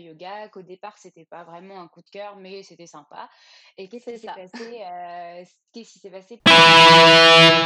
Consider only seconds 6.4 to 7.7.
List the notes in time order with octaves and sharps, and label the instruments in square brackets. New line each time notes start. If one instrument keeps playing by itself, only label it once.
[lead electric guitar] E4 B4